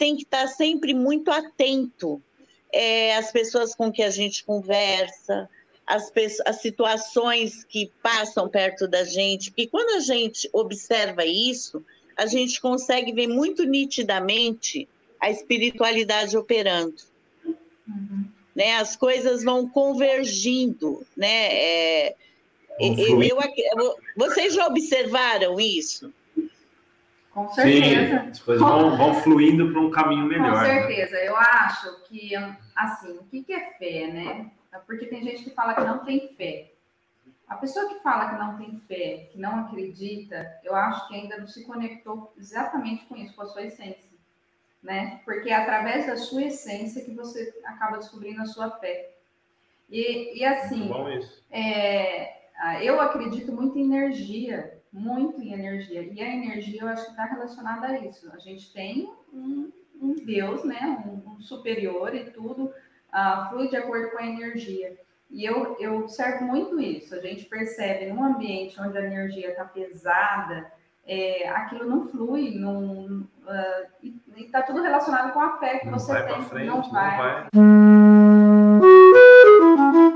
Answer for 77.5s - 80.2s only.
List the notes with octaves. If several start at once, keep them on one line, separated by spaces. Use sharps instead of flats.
G#3
F#4
B4
G#4
E4
C#4
E4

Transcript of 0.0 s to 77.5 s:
tem que estar tá sempre muito atento é, às pessoas com que a gente conversa, às, às situações que passam perto da gente, porque quando a gente observa isso, a gente consegue ver muito nitidamente a espiritualidade operando. Uhum. Né, as coisas vão convergindo, né? É, eu, eu, vocês já observaram isso? Com certeza. Sim, as coisas vão, vão fluindo para um caminho melhor. Com né? certeza. Né? Eu acho que, assim, o que é fé, né? Porque tem gente que fala que não tem fé. A pessoa que fala que não tem fé, que não acredita, eu acho que ainda não se conectou exatamente com isso, com a sua essência. Né? Porque é através da sua essência que você acaba descobrindo a sua fé. E, e assim, é, ah, eu acredito muito em energia, muito em energia. E a energia eu acho que está relacionada a isso. A gente tem um, um Deus, né, um, um, superior e tudo uh, flui de acordo com a energia. E eu, eu observo muito isso. A gente percebe num ambiente onde a energia está pesada, é, aquilo não flui, não, uh, e está tudo relacionado com a fé que não você tem. Frente, não vai,